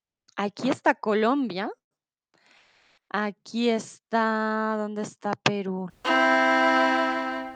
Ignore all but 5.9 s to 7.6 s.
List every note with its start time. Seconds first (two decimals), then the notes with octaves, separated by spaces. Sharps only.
6.05 C4 E4